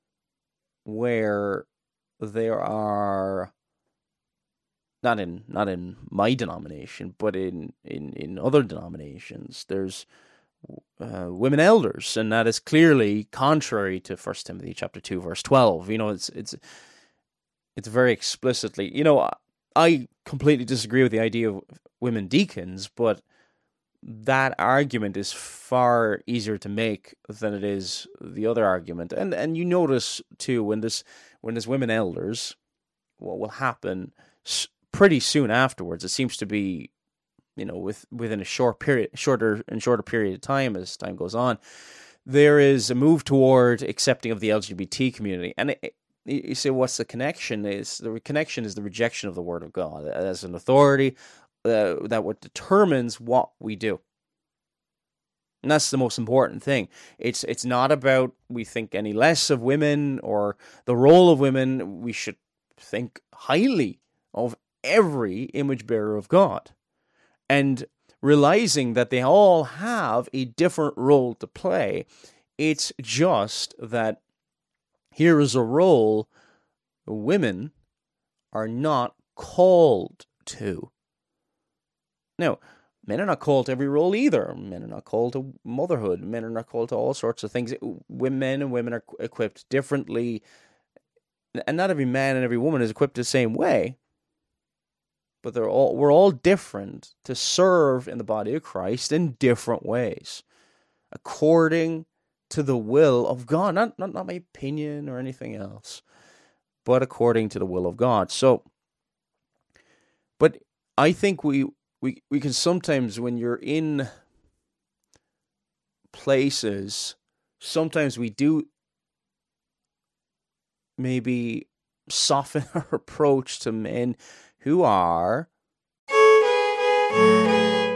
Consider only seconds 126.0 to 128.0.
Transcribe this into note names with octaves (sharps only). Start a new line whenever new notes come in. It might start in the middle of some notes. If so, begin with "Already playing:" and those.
A4 C#5
G#4 B4
G#4 B4
A2 F#3 A3 A4 C#5
G#4 B4